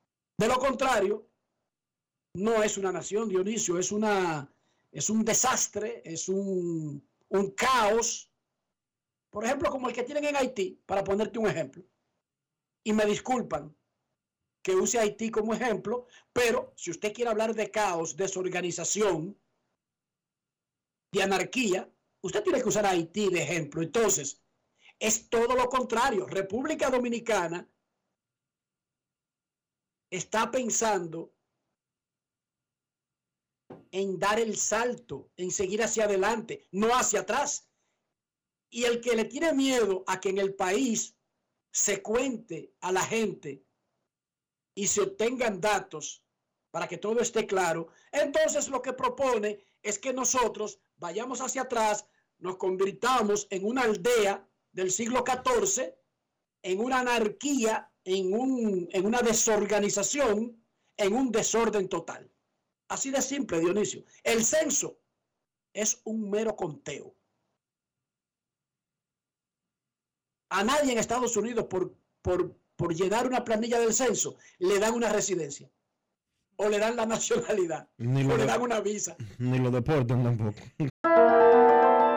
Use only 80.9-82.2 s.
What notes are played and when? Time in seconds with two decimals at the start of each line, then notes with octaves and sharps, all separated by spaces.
81.04 E4
81.16 A#3
81.29 G4
81.40 A5
81.52 B3
81.69 D5
81.82 C5
82.00 A5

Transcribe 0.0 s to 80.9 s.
De lo contrario, no es una nación, Dionisio, es, una, es un desastre, es un, un caos por ejemplo, como el que tienen en Haití, para ponerte un ejemplo. Y me disculpan que use Haití como ejemplo, pero si usted quiere hablar de caos, desorganización, de anarquía, usted tiene que usar Haití de ejemplo. Entonces, es todo lo contrario. República Dominicana está pensando en dar el salto, en seguir hacia adelante, no hacia atrás. Y el que le tiene miedo a que en el país se cuente a la gente y se obtengan datos para que todo esté claro, entonces lo que propone es que nosotros vayamos hacia atrás, nos convirtamos en una aldea del siglo XIV, en una anarquía, en, un, en una desorganización, en un desorden total. Así de simple, Dionisio. El censo es un mero conteo. A nadie en Estados Unidos por, por, por llenar una planilla del censo le dan una residencia. O le dan la nacionalidad. Ni o le dan una visa. Ni lo deportan tampoco.